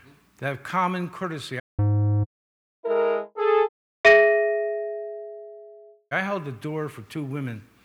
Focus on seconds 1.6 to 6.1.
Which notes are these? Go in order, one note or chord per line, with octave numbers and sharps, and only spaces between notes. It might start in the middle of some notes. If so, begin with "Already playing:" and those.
G#2
G#3 E4 A4 A#4
G#4 A4
G#4 E5 A#6 D#7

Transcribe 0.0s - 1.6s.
to have common courtesy.